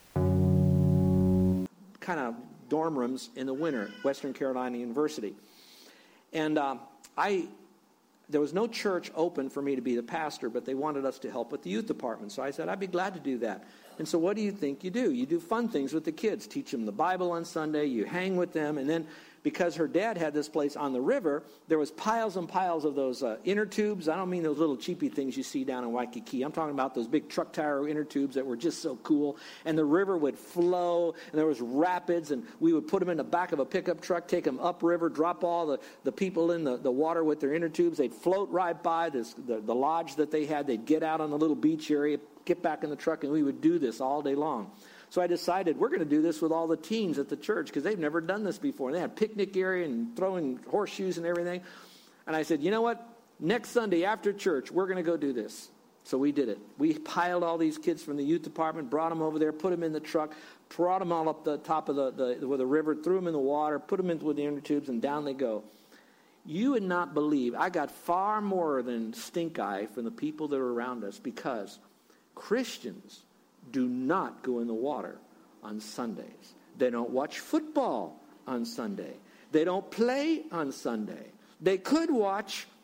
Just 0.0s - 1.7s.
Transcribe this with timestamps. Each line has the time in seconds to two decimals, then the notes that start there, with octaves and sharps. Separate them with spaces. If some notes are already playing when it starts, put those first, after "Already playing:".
0.16 F#2 D3
1.02 D#1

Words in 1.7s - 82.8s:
kind of dorm rooms in the winter Western Carolina University. And uh, I there was no church open for me to be the pastor, but they wanted us to help with the youth department. So I said, I'd be glad to do that. And so what do you think you do? You do fun things with the kids, teach them the Bible on Sunday, you hang with them, and then because her dad had this place on the river, there was piles and piles of those uh, inner tubes. I don't mean those little cheapy things you see down in Waikiki. I'm talking about those big truck tire inner tubes that were just so cool. And the river would flow, and there was rapids, and we would put them in the back of a pickup truck, take them upriver, drop all the, the people in the, the water with their inner tubes. They'd float right by this, the, the lodge that they had. They'd get out on the little beach area, get back in the truck, and we would do this all day long. So I decided we're going to do this with all the teens at the church because they've never done this before. They had picnic area and throwing horseshoes and everything. And I said, you know what? Next Sunday after church, we're going to go do this. So we did it. We piled all these kids from the youth department, brought them over there, put them in the truck, brought them all up the top of the, the, the river, threw them in the water, put them into the inner tubes, and down they go. You would not believe, I got far more than stink eye from the people that are around us because Christians do not go in the water on Sundays. They don't watch football on Sunday. They don't play on Sunday. They could watch